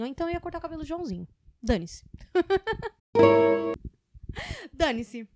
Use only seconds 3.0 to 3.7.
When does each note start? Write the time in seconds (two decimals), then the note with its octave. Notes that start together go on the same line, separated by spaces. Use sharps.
3.15 A#4
3.19 E4
3.23 C#5